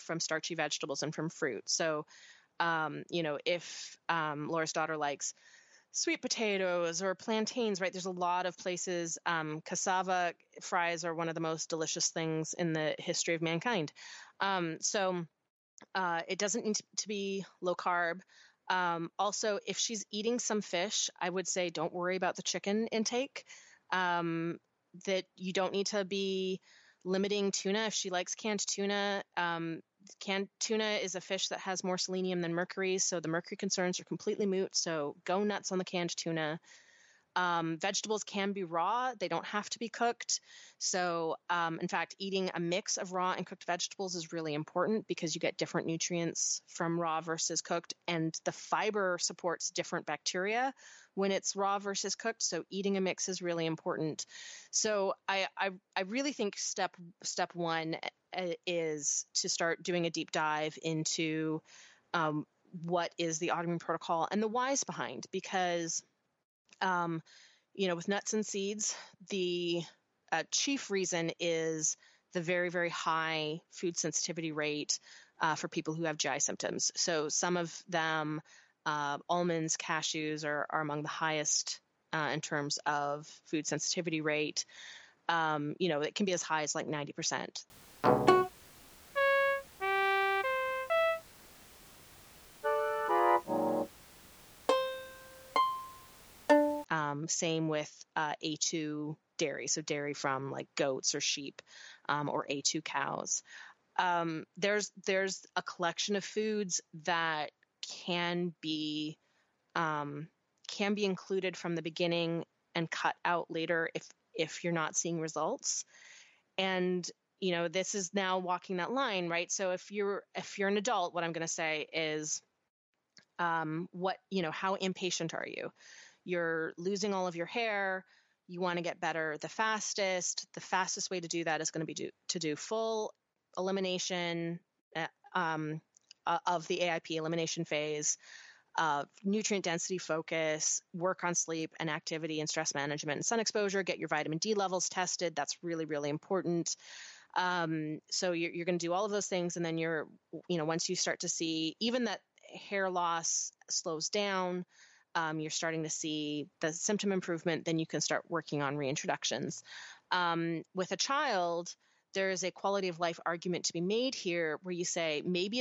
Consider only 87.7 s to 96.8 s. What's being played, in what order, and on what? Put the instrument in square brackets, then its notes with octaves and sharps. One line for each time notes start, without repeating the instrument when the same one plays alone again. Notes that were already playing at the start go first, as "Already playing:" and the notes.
[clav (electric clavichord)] C#2 B2 D3
[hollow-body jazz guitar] F#4
[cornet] C#5
G4
C5
E5
[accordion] A4 D5 F#6
F4 G#4 B4 D5 A#5 B5
A#2 D#3 F#3 G#3
[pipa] C5
C6
D4